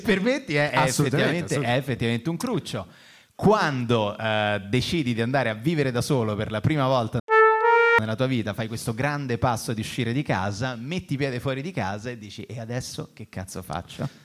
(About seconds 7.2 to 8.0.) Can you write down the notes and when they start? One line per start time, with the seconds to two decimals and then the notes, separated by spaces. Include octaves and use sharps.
7.31 A4
7.63 A#4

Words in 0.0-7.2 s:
permetti, è, è effettivamente, è effettivamente un cruccio. Quando eh, decidi di andare a vivere da solo per la prima volta